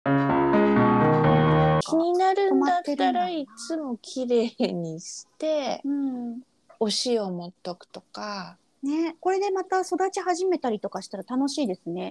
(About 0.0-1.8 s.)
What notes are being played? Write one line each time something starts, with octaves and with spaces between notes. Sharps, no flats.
C#3
C#2
G#3
B2
D#3
D#2
D#3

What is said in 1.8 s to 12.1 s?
気になるんだったらいつも綺麗にしてうん。お塩持っとくとかね、これでまた育ち始めたりとかしたら楽しいですね。